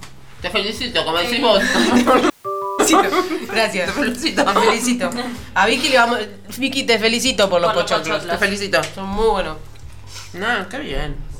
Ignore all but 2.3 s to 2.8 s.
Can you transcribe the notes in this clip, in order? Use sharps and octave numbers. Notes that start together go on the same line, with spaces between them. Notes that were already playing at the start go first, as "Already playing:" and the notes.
G4 D5 D6
B5